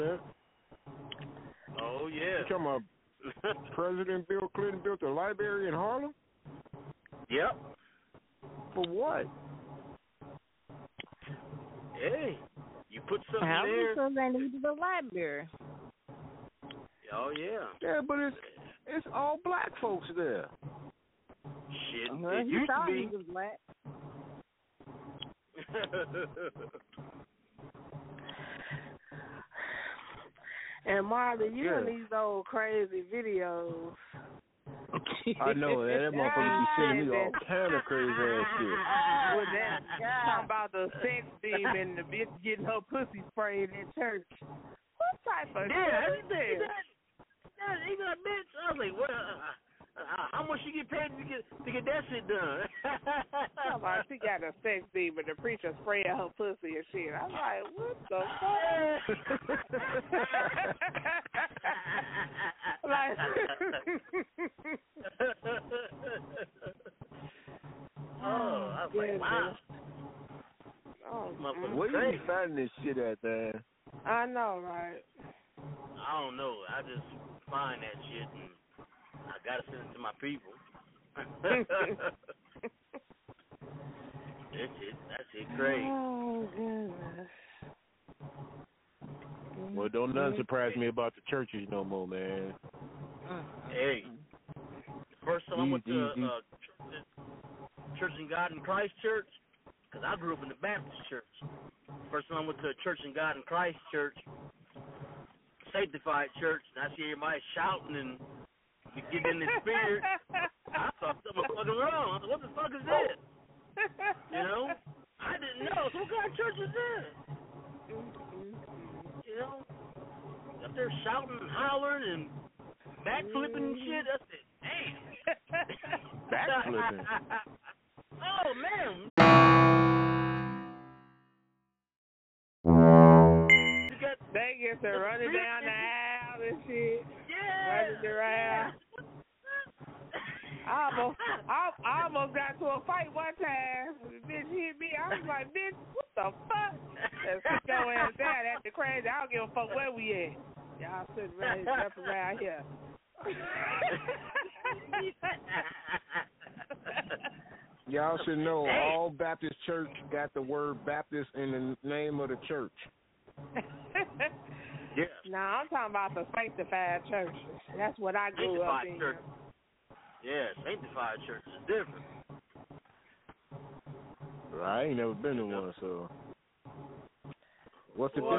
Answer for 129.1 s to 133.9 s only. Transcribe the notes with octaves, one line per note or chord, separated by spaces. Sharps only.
C2 E3
E2
C7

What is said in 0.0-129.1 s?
that. Oh You yeah. talking about President Bill Clinton built a library in Harlem? yep. For what? Hey, you put something how there. because they needed a library. Oh yeah. Yeah, but it's it's all black folks there. Shit. Well, it he used to be. he was black. And Marley, you Yeah. in these old crazy videos. I know that that motherfucker be sending me all kind of crazy ass shit. With that, talking about the sex demon, the bitch getting her pussy sprayed in church. What type of yeah, shit is this? See that. Yeah, even a bitch. I was like, what? Uh, uh, how much she get paid to get to get that shit done? Talking about she got a sex demon, the preacher spraying her pussy and shit. I'm like, what the fuck? like, oh, I was like, wow. oh, Motherfucker. Where you Crazy. be finding this shit at, man? I know, right? I don't know. I just find that shit and I gotta send it to my people. That's it. That's it. Crazy. Oh goodness. Well, don't nothing surprise me about the churches no more, man. Hey, first time I went to These- these- uh, church, Church in God in Christ Church, because I grew up in the Baptist church. First time I went to a Church in God in Christ Church, sanctified church, and I see everybody shouting and getting in the spirit. I thought something was fucking wrong. I was like, what the fuck is this? You know? I didn't know. So what kind of church is this? You know? Up there shouting and hollering and backflipping and shit. I said, damn. Backflipping? oh, man.